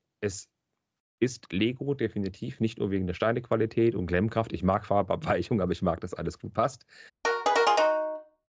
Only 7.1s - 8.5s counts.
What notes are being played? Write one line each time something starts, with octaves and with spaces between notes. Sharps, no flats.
F#4 A#4
G#4 B4
F#4 A#4
F4 G#4
D#4 F#4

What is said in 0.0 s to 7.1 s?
es ist Lego definitiv, nicht nur wegen der Steinequalität und Glemmkraft. Ich mag Farbabweichung, aber ich mag, dass alles gut passt.